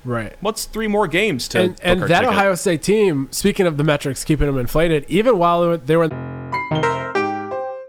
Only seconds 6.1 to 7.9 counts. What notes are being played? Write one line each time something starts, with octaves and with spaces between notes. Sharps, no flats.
F1
B5 C7
F1 D#3 G7
A#4 C5 E5
G#2 G4 G5 D7
C5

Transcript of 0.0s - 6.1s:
Right. What's three more games to and, and that ticket? Ohio State team, speaking of the metrics keeping them inflated, even while they were- in